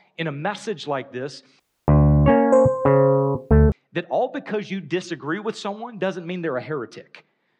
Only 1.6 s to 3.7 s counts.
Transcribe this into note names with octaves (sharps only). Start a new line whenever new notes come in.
D2
A#3 C#4 C#5
C5
C#3
D2 A3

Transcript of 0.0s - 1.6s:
in a message like this